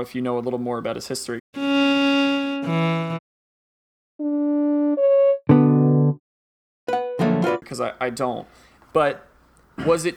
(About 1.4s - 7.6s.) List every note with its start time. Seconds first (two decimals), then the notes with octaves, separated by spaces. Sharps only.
1.59 C#4
2.65 E3
4.20 D4
4.97 C#5
5.49 B2 D3 B3
6.88 B4 F#5
7.19 D3 F3 F#3 A3 A#3
7.44 F4 F#4 B4 D5